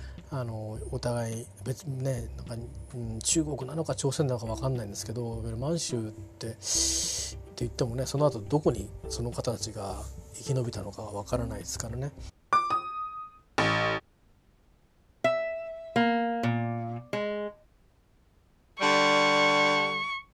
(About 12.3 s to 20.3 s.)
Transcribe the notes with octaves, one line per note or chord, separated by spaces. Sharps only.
D6
D#6
A1
E5
A#3
A#2
G#3
D3 G3 C#6